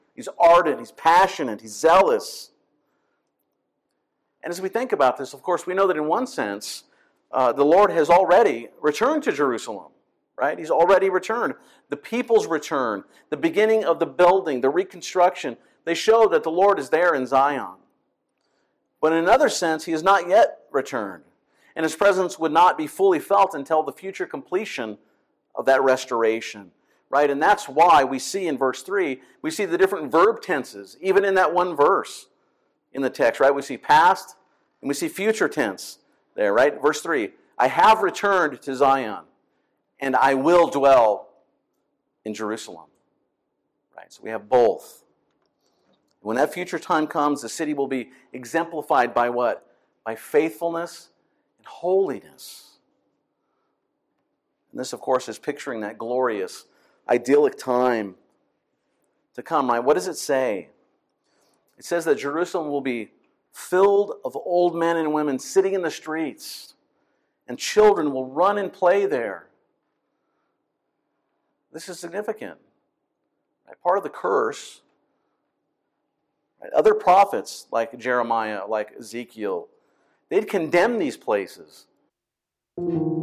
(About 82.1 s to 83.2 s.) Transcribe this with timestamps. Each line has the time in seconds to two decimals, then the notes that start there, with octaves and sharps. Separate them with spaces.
82.77 F3
82.86 E3
82.94 D#3 F3